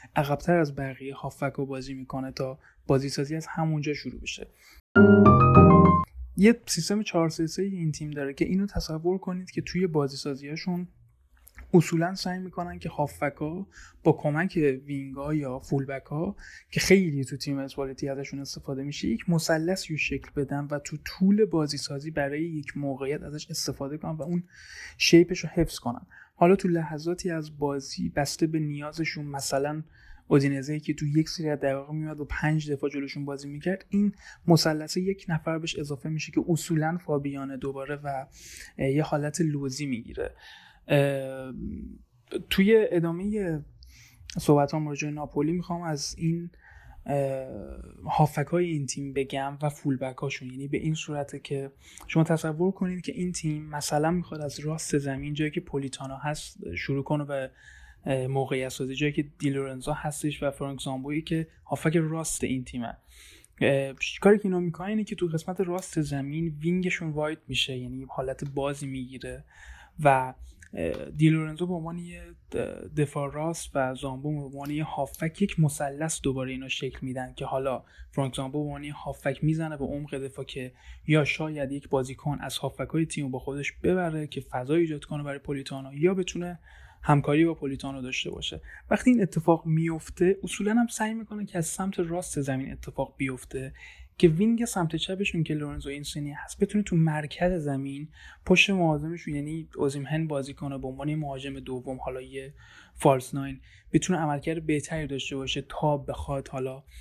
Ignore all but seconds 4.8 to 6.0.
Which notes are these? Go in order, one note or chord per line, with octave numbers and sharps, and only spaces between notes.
G#2 G3 F6
F1 D6
D#6
F2 D#3 G3 D#6
C6
C6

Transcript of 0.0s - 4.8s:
عقبتر از بقیه هافک رو بازی می‌کنه تا بازی سازی از همونجا شروع بشه.